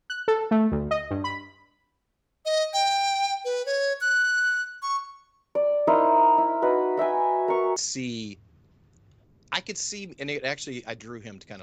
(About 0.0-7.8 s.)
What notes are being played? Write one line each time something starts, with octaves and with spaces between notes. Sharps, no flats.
F#6
A4
A3
D2
D#5
G2
B5
D#5
G5
B4
C#5
F#6
C#6
D5
D#4 E4 A#4 C5
E4
D#4 F#4 B4
F#4 E5 G5 G#5
A#4 C#6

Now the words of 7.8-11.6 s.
see, I could see, and it actually I drew him to kind